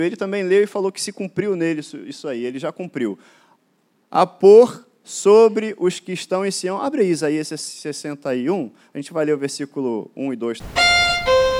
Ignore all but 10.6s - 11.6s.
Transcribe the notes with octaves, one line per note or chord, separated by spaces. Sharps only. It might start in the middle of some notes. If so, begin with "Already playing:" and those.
F5
C5